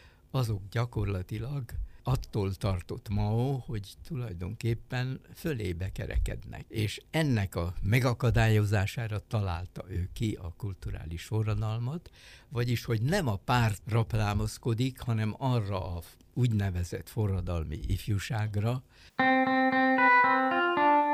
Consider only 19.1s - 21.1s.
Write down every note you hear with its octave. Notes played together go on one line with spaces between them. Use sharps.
C4
C4
C4
B4
C4
F4
D4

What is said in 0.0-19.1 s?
azok gyakorlatilag attól tartott Mao, hogy tulajdonképpen fölébe kerekednek. És ennek a megakadályozására találta ő ki a kulturális forradalmat, vagyis, hogy nem a párt raplámozkodik, hanem arra a úgynevezett forradalmi ifjúságra,